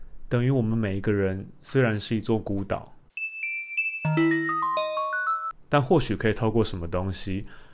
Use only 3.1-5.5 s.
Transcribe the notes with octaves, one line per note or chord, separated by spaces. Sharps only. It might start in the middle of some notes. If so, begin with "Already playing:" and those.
E7
D7
E7
D#3
E4
A#6
D#6
C6
D#5
C#6
F#6
E6